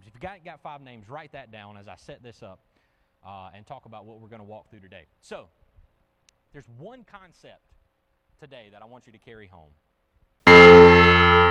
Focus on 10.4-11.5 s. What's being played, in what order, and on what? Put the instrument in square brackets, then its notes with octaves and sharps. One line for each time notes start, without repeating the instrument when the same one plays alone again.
[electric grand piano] F2 C7 [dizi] A4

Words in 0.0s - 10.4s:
If you got, got five names, write that down as I set this up uh, and talk about what we're going to walk through today. So there's one concept today that I want you to carry home.